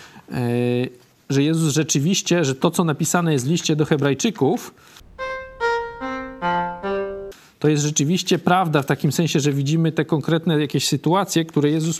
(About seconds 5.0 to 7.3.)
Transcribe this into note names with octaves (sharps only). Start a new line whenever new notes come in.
C5
A#4
C4
F3
G3